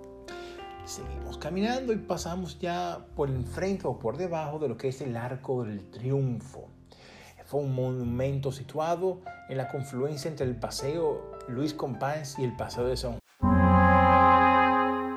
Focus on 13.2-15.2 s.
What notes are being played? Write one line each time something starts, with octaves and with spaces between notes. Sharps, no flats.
F2 F#3 B3 C4 G#4 C#5 B5 C6